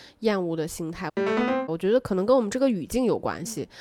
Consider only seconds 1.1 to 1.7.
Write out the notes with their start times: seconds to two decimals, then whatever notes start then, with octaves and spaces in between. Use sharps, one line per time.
1.17 G3
1.26 A3
1.37 B3
1.48 C4